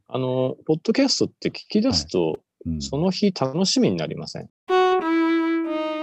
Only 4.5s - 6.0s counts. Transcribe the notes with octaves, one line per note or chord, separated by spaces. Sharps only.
F#4
E4
D#4